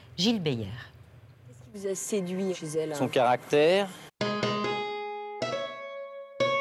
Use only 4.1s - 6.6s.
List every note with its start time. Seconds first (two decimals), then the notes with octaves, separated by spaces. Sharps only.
4.21 G#3
4.43 G#3
4.64 G#4
5.42 E5
5.52 C#5
6.40 C#5